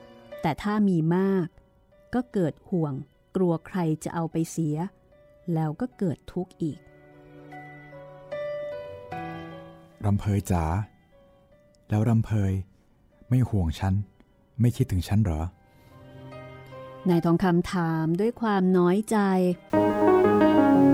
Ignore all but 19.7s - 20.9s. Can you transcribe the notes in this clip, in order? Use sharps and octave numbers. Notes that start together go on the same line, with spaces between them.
G#2 G#3 D#4
G#4
D#4
F#4
G#2 G#3 G#4
D#4
D#4
C#4
C#3 F#3